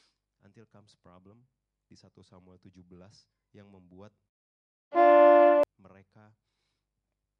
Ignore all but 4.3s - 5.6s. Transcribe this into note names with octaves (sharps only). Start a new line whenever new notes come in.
D4 F4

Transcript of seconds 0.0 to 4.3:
Until comes problem di 1 Samuel 17 yang membuat